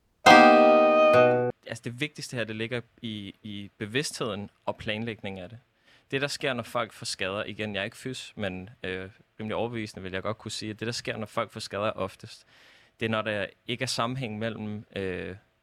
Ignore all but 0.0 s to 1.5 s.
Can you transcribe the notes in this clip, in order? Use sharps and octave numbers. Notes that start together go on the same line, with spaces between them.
D#3 A#3 B3 G4 C5 D#5
B2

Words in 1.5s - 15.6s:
altså det vigtigste her, det ligger i, i bevidstheden og planlægningen af det det, der sker, når folk får skader, igen, jeg er ikke fys, men øh, rimelig overbevisende vil jeg godt kunne sige, at det, der sker, når folk får skader oftest, det er, når der ikke er sammenhæng mellem, øh,